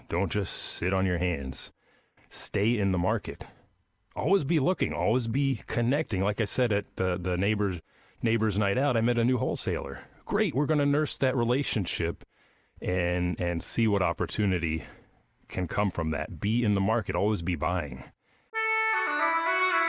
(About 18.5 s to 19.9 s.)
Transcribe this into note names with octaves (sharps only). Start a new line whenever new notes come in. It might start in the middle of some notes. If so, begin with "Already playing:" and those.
A4
F#4
D4
E4
E4
F#4
F#4
E4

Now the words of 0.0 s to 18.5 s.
Don't just sit on your hands. Stay in the market always be looking, always be connecting. Like I said at the, the neighbors neighbors night out, I met a new wholesaler. Great, we're going to nurse that relationship and and see what opportunity can come from that. Be in the market, always be buying.